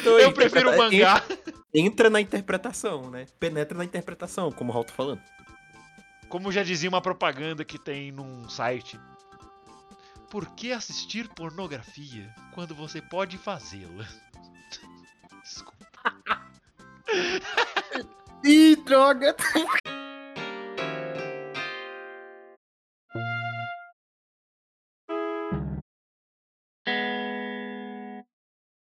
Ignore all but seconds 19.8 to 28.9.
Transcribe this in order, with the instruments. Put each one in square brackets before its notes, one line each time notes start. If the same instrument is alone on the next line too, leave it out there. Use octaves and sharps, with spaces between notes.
[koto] C#4 C#5 D#5
G3 A#3 D4 A#4
D#3 F3 C#4 E4 F#4 C#5
D3 G4
F4 G4 C5 D#5 F5 G5
[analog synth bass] A#2 [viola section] F5
[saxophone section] E4 G#4
[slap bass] C#2 D#3 G3
[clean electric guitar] G#3 B3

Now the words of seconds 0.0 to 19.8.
Eu prefiro o mangá. Entra na interpretação, né? Penetra na interpretação, como o Raul tá falando. Como já dizia uma propaganda que tem num site. Por que assistir pornografia quando você pode fazê-la? Desculpa. Ih, droga!